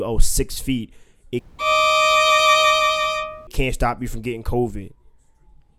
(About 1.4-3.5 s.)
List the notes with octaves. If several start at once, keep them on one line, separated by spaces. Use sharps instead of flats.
D#5 D6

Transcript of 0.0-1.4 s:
oh, six feet, it